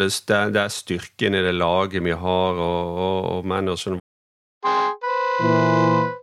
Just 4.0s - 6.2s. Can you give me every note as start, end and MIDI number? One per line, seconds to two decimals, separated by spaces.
4.65 4.89 68
4.65 4.89 79
4.65 4.89 84
5.04 6.15 71
5.04 6.15 72
5.40 6.06 46
5.40 6.06 52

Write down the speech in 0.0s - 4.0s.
Det, det, er, det er styrken i det laget vi har, og, og, og manageren